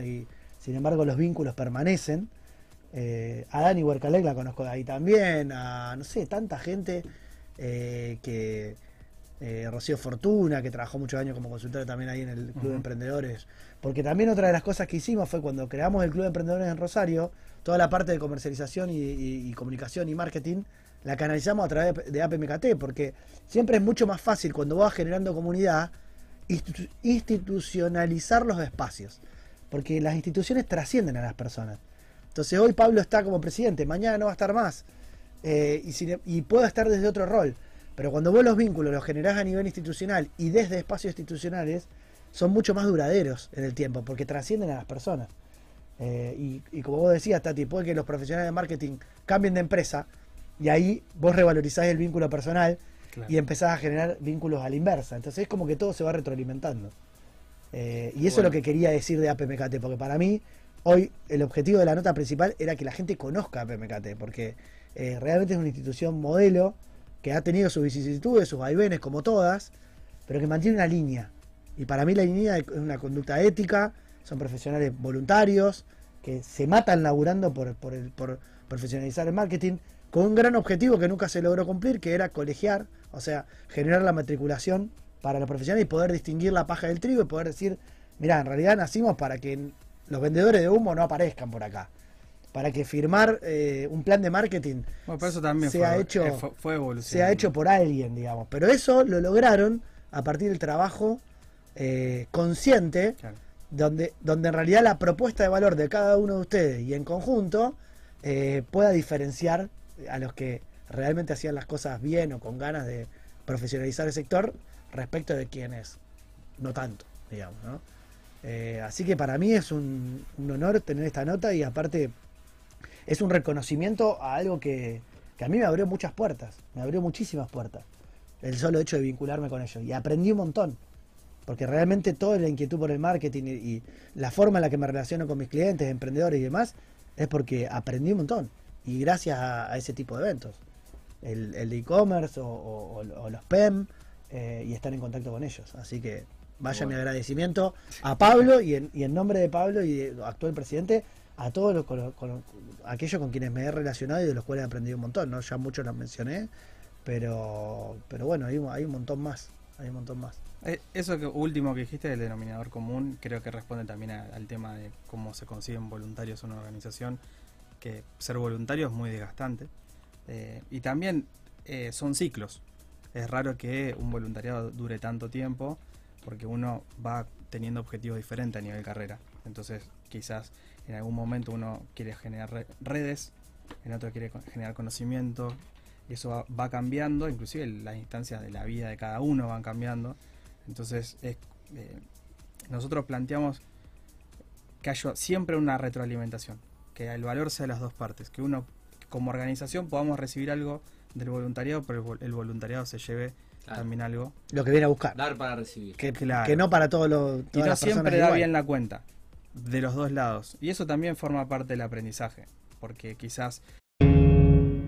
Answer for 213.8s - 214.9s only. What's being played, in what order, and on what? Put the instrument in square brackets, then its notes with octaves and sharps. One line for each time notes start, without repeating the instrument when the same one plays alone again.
[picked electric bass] G1 E2 C#3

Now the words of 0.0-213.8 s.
y sin embargo los vínculos permanecen. Eh, a Dani Huercalec la conozco de ahí también, a no sé, tanta gente eh, que eh, Rocío Fortuna, que trabajó muchos años como consultora también ahí en el Club de. Emprendedores. Porque también otra de las cosas que hicimos fue cuando creamos el Club de Emprendedores en Rosario, toda la parte de comercialización y, y- y comunicación y marketing la canalizamos a través de APMKT, porque siempre es mucho más fácil cuando vas generando comunidad institu- institucionalizar los espacios, porque las instituciones trascienden a las personas. Entonces hoy Pablo está como presidente, mañana no va a estar más, eh, y, sin- y puedo estar desde otro rol. Pero cuando vos los vínculos los generás a nivel institucional y desde espacios institucionales, son mucho más duraderos en el tiempo, porque trascienden a las personas. Eh, y, y como vos decías, Tati, puede que los profesionales de marketing cambien de empresa y ahí vos revalorizás el vínculo personal Claro. y empezás a generar vínculos a la inversa. Entonces es como que todo se va retroalimentando. Eh, y eso es lo que quería decir de APMKT, porque para mí hoy el objetivo de la nota principal era que la gente conozca APMKT, porque eh, realmente es una institución modelo que ha tenido sus vicisitudes, sus vaivenes, como todas, pero que mantiene una línea. Y para mí la línea es una conducta ética, son profesionales voluntarios, que se matan laburando por, por, profesionalizar el marketing, con un gran objetivo que nunca se logró cumplir, que era colegiar, o sea, generar la matriculación para los profesionales y poder distinguir la paja del trigo y poder decir, mira, en realidad nacimos para que los vendedores de humo no aparezcan por acá. Para que firmar eh, un plan de marketing Bueno, pero eso también se fue, ha hecho- eh, fue, fue se ha hecho por alguien, digamos. Pero eso lo lograron a partir del trabajo eh, consciente, Claro. donde, donde en realidad la propuesta de valor de cada uno de ustedes y en conjunto pueda diferenciar a los que realmente hacían las cosas bien o con ganas de profesionalizar el sector respecto de quienes no tanto, digamos, ¿no? Así que para mí es un, un honor tener esta nota y aparte es un reconocimiento a algo que, que a mí me abrió muchas puertas, me abrió muchísimas puertas, el solo hecho de vincularme con ellos. Y aprendí un montón, porque realmente toda la inquietud por el marketing y, y la forma en la que me relaciono con mis clientes, emprendedores y demás, es porque aprendí un montón. Y gracias a, a ese tipo de eventos, el, e-commerce o, o- o- los PEM eh, y estar en contacto con ellos, así que vaya mi agradecimiento a Pablo y en, y en nombre de Pablo y de actual presidente a todos los, con, los- con los- aquellos con quienes me he relacionado y de los cuales he aprendido un montón, ¿no? Ya muchos los mencioné, pero pero bueno, hay, hay un montón más, hay un montón más. Eh, Eso que último que dijiste del denominador común, creo que responde también al tema de cómo se consiguen voluntarios en una organización, que ser voluntario es muy desgastante. Eh, y también eh, son ciclos. Es raro que un voluntariado dure tanto tiempo, porque uno va teniendo objetivos diferentes a nivel carrera. Entonces, quizás en algún momento uno quiere generar re- redes, en otro quiere generar conocimiento, y eso va, va cambiando, inclusive las instancias de la vida de cada uno van cambiando. Entonces, es, eh, nosotros planteamos que haya siempre una retroalimentación, que el valor sea de las dos partes, que uno como organización podamos recibir algo del voluntariado, pero el, vol- el voluntariado se lleve Claro. también algo. Lo que viene a buscar. Dar para recibir. Que, Claro. que no para todos los Y no siempre da igual. bien la cuenta de los dos lados. Y eso también forma parte del aprendizaje. Porque quizás